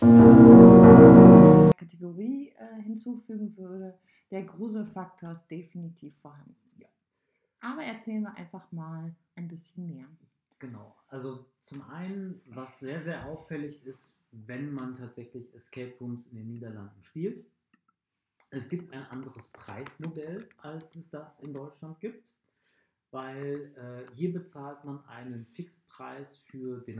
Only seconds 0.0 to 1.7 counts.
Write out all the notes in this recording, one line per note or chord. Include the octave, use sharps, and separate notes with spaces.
A#2
C2
A#3
F#3
A#2
C2
A#3
F#3
D#3